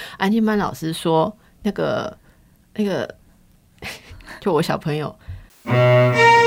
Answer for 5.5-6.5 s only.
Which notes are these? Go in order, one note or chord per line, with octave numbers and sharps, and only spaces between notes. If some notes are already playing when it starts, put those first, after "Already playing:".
B2
A#4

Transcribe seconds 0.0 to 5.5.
安亲班老师说，那个那个，就我小朋友